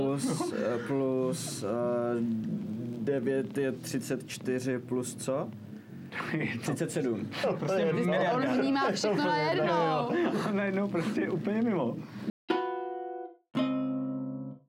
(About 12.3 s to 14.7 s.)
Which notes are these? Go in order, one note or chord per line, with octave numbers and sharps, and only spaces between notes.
F4 F#4 B4
C#2 C4 D#5